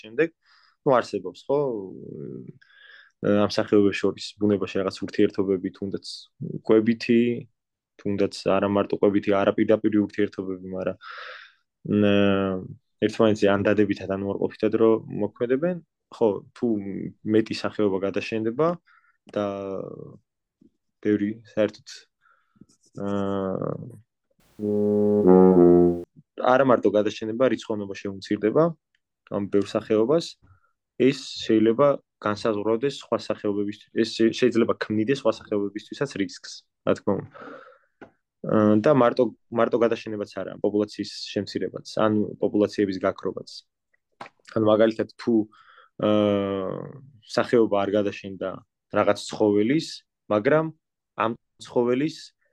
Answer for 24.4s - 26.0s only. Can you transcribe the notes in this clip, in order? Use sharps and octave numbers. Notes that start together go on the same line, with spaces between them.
G#2
F#2
F2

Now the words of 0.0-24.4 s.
შემდეგ, ну არსებობს, ხო? ამ სახეობებს შორის ბუნებაში რაღაც ურთიერთობები, თუნდაც კვებითი, თუნდაც არა მარტო კვებითი, არაპირდაპირი ურთიერთობები, მაგრამ ერთმანეთზე ან დადებითად ან უარყოფითად რომ მოქმედებენ, ხო, თუ მეტი სახეობა გადაშენდება და ბევრი საერთოდ აა